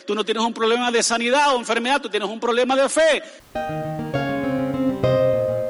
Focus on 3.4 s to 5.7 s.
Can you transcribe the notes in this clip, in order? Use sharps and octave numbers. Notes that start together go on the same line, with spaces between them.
A#3 D#5 G5
D#3
D#3
A#3
C#3 C#5 F5
G#3
C4
C#3
C4
G3
C3 C5 D#5
C3
A#2
A#2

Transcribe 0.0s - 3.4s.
Tú no tienes un problema de sanidad o enfermedad, tú tienes un problema de fe.